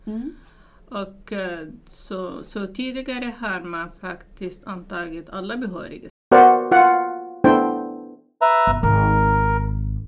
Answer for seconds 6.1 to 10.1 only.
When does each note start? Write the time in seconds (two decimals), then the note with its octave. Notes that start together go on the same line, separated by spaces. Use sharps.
6.32 B3 F#4 A#4 C5 D5 F#5
6.71 F4 F#5
7.44 B3 D4 E4 A4 C5 G5
8.41 B4 E5 A#5
8.67 G1
8.83 G#1 A#4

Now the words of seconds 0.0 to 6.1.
Mm. Och eh, så, så tidigare har man faktiskt antagit alla behöriga